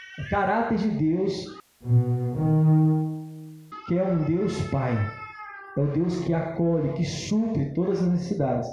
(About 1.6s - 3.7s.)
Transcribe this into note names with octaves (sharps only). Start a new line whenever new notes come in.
B2
D#3